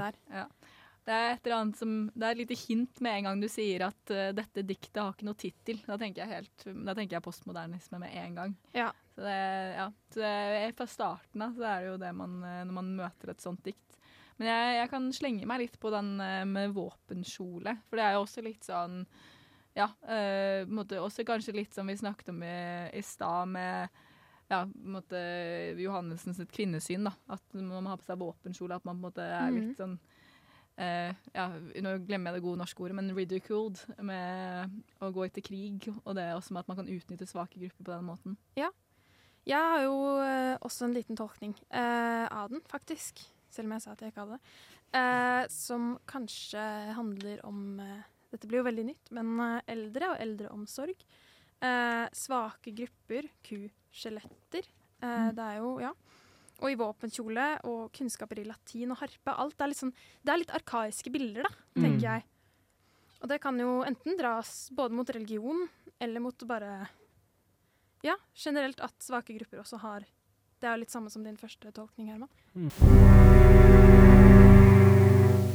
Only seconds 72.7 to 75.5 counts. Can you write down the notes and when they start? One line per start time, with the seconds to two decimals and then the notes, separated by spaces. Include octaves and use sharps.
72.82 D1 G2 B2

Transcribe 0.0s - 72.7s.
der. Ja. Det er et eller annet som Det er et lite hint med en gang du sier at uh, dette diktet har ikke noe tittel. Da tenker jeg helt Da tenker jeg postmodernisme med en gang. Ja. Så det, ja. Så det er fra starten av så er det jo det man eh, Når man møter et sånt dikt. Men jeg, jeg kan slenge meg litt på den eh, med våpenkjole, for det er jo også litt sånn Ja, uh, måte også kanskje litt som vi snakket om i, i stad, med ja, på en måte Johannessen kvinnesyn. da, At når man har på seg våpenkjole, at man på en måte er litt Mhm. sånn eh, ja, Nå glemmer jeg det gode norske ordet, men ridiculed med å gå etter krig. Og det er også med at man kan utnytte svake grupper på den måten. Ja. Jeg har jo uh, også en liten tolkning uh, av den, faktisk. Selv om jeg sa at jeg ikke hadde det. Som kanskje handler om Dette blir jo veldig nytt, men eldre og eldreomsorg. Svake grupper, kuskjeletter. Mm. Det er jo, ja. Og i våpenkjole og kunnskaper i latin og harpe. Alt er litt sånn Det er litt arkaiske bilder, da, tenker Mm. jeg. Og det kan jo enten dras både mot religion eller mot bare Ja, generelt at svake grupper også har Det er jo litt samme som din første tolkning, Herman. Mm.